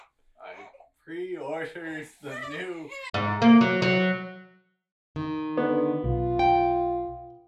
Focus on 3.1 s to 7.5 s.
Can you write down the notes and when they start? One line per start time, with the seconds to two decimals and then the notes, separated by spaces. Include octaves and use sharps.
3.14 G#2
3.42 A#3
3.61 F#3
3.82 F#3
5.16 D#3
5.57 D3 B3
6.04 B1 F4
6.39 G5